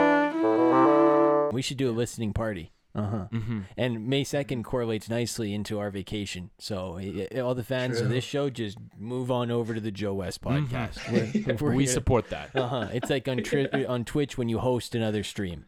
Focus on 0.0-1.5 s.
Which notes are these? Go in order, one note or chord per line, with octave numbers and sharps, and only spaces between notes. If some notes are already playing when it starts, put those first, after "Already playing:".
Already playing: E3 D4
E4
A2
B2
C3
D3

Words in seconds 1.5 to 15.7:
We should do a listening party. Uh huh. Mm-hmm. And May 2nd correlates nicely into our vacation. So i- i- all the fans of this show just move on over to the Joe West podcast. We're- we're We support that. Uh-huh. It's like on tri- on Twitch when you host another stream.